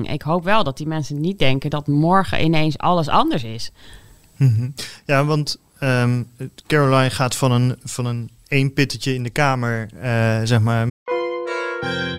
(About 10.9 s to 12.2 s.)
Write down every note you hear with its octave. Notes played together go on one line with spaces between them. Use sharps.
F4 B4 C6
E4 A#4 C5 C#5
F2 C3 C4 G5 G#6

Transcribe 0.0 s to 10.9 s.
Ik hoop wel dat die mensen niet denken dat morgen ineens alles anders is. Mhm. Ja, want um, Caroline gaat van een, van een één pittetje in de kamer, uh, zeg maar een